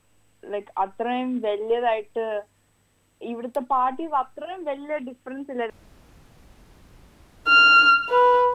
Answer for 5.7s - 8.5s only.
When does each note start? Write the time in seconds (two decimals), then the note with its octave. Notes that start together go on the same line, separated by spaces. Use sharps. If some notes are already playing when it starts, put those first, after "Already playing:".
7.48 F6
8.09 B4